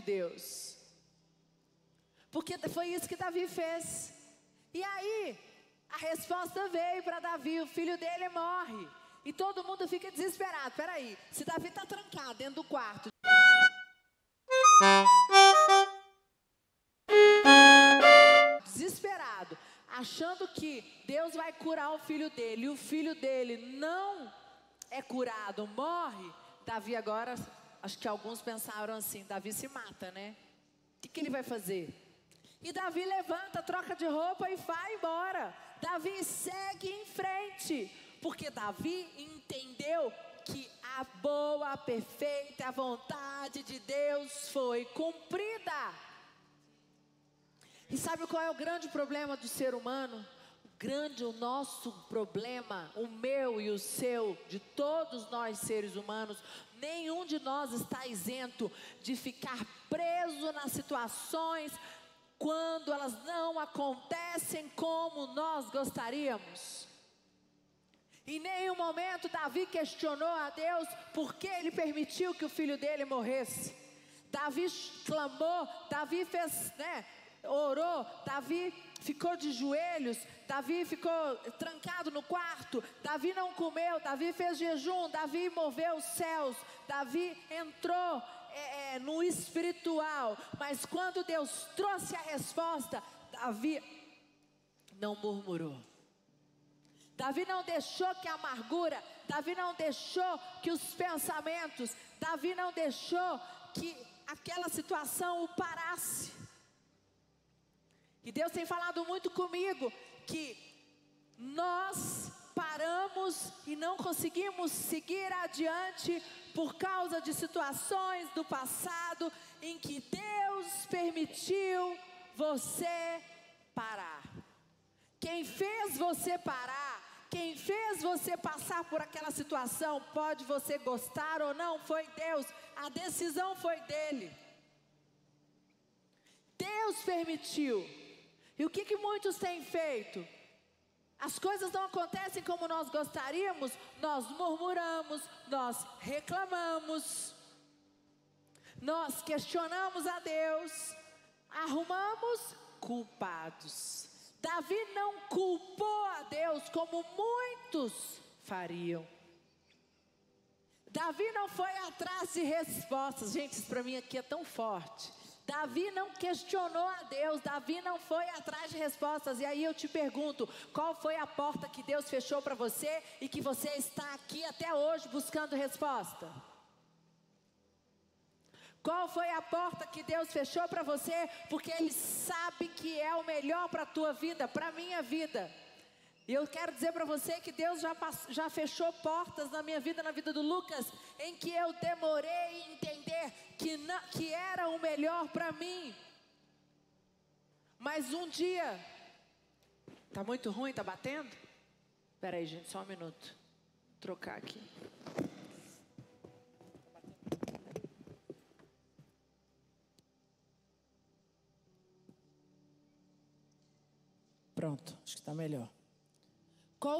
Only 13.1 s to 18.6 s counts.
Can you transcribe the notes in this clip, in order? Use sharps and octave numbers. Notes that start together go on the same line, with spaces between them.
F#5
C5
D#6
G3
B5
G4
D#5
G4
G#4
C#4 G#5
D5 F5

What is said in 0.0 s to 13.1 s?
Deus. Porque foi isso que Davi fez. E aí, a resposta veio para Davi: o filho dele morre. E todo mundo fica desesperado. Peraí, se Davi está trancado dentro do quarto,